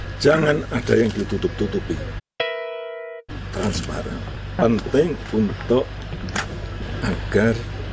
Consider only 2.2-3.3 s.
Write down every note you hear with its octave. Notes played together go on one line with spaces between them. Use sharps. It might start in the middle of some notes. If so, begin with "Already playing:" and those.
A#4 B4 E5